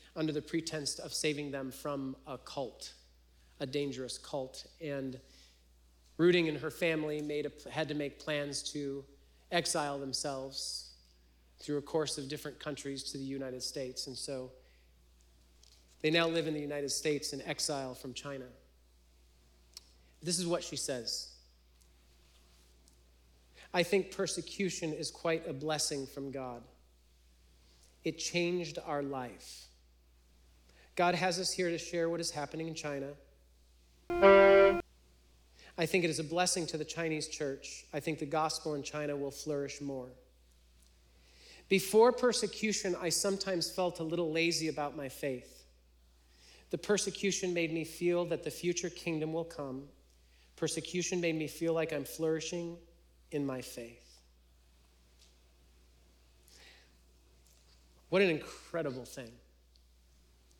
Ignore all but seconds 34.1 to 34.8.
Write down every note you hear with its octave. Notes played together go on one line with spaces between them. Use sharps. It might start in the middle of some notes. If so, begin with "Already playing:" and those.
Already playing: F4
G3